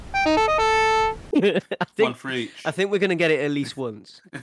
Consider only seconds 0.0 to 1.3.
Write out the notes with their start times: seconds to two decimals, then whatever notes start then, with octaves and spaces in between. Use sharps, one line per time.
0.15 G5
0.26 D#4
0.37 A4
0.48 D#5
0.59 A4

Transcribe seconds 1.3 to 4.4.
I think, One for each. I think we're going to get it at least once